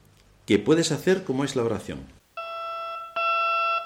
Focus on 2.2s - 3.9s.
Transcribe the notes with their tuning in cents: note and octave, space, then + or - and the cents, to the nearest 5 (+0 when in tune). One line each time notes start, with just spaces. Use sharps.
E5 +20
E5 +30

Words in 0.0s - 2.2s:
que puedes hacer como es la oración.